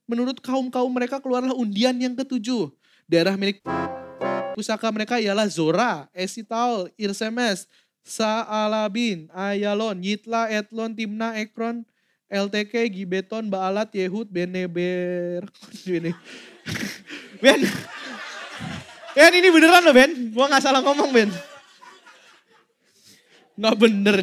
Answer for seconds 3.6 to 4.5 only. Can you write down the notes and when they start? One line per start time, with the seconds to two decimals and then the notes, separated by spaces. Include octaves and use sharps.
3.66 F2 C#3 F3 C4 E4 C5
4.20 C3 G3 C4 F4 C#5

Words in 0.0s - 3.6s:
menurut kaum-kaum mereka keluarlah undian yang ketujuh Daerah milik